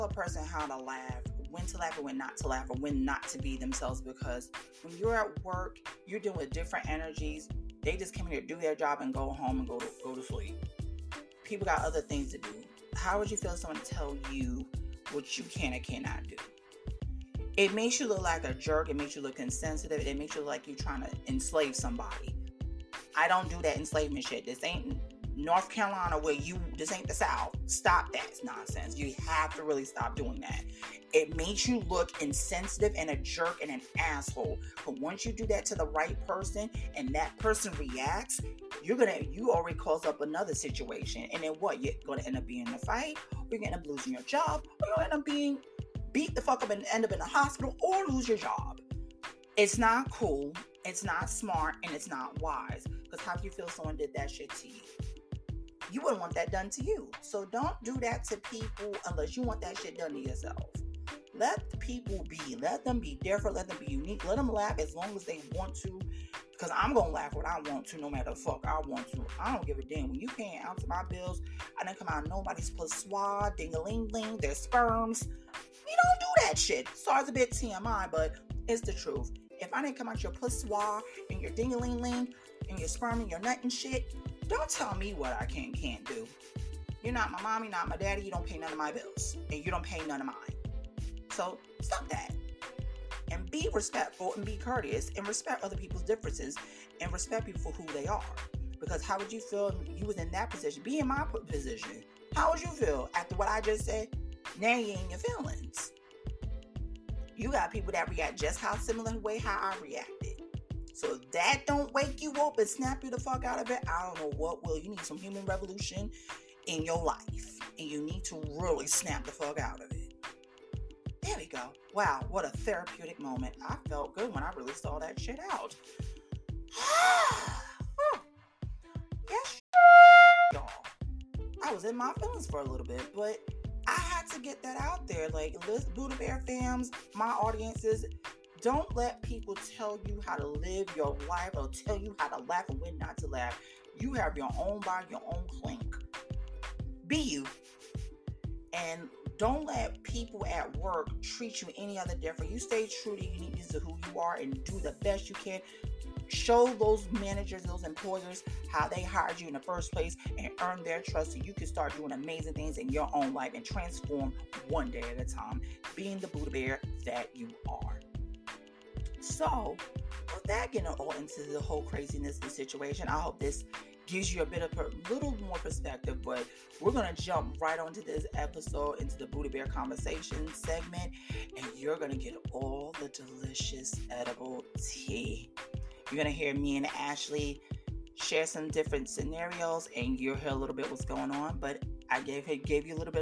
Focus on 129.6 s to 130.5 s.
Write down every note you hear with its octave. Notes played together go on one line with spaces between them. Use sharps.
F5